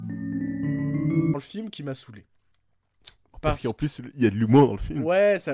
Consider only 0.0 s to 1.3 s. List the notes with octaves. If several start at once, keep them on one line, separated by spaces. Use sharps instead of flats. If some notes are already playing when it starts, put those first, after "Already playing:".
Already playing: A2 F3 A3
C#4
C4
D4
C#4
D3 D4
D3 D4
D#3 D#4
E3 E4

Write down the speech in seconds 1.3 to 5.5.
le film qui m'a saoulé. Parce, qu'en plus, il y a de l'humour dans le film. Ouais, ça,